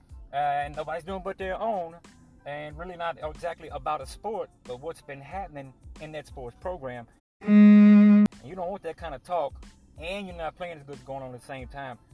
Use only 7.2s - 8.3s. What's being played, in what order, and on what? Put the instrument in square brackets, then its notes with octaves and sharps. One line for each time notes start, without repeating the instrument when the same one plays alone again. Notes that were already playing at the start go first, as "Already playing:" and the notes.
[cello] G#3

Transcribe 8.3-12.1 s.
And you don't want that kind of talk and you're not playing as good as going on at the same time.